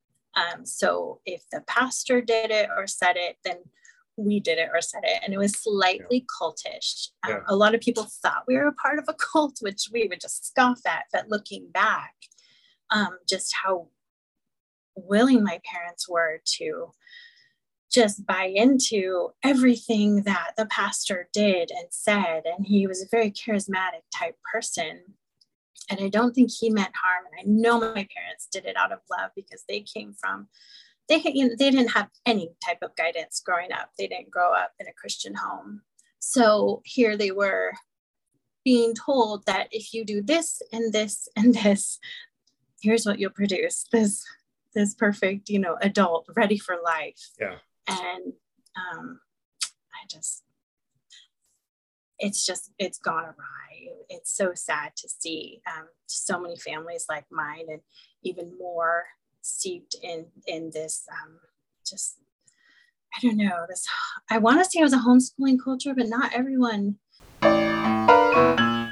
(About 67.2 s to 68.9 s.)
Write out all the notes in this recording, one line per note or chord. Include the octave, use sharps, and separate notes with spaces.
A1 D5
A2
D4 A#4 B4 F5 A#5 B5
F#1 B3 E4 C#6 D#7
A#2 E6 G#6 F#7